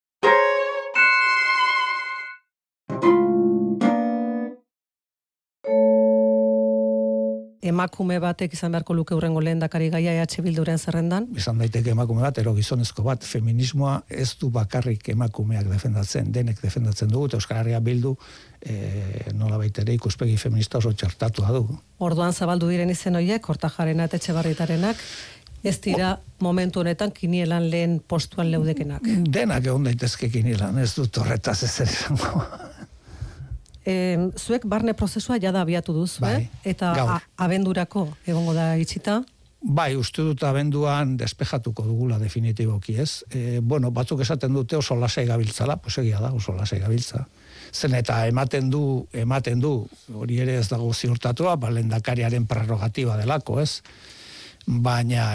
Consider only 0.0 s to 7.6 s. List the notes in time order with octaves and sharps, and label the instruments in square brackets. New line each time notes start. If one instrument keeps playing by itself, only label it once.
[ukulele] G#4 A#4 C5 [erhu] C#5
[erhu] C6 [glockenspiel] F#6 C#7 E7
[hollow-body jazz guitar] C3
C#2 A2 F4 B5 C6
A#3 B3 D4
[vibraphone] A3 A4 C#5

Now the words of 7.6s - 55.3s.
emakume batek izan beharko luke urrengo lehen dakari gaia EH Bilduren zerrendan? Izan daiteke emakume bat, ero gizonezko bat, feminismoa ez du bakarrik emakumeak defendatzen, denek defendatzen dugu, Euskal Herria Bildu e, nola baitere ikuspegi feminista oso txartatu du. Orduan zabaldu diren izen horiek, kortajarena eta etxe ez dira momentu honetan kinielan lehen postuan leudekenak. Denak egon daitezke kinielan, ez dut horretaz ez izango e, zuek barne prozesua jada abiatu duzu, bai, eh? eta abendurako egongo da itxita? Bai, uste dut abenduan despejatuko dugula definitiboki ez. E, bueno, batzuk esaten dute oso lasai gabiltzala, pues egia da, oso lasai gabiltza. Zen eta ematen du, ematen du, hori ere ez dago ziurtatua, balendakariaren prerrogatiba delako, ez? Baina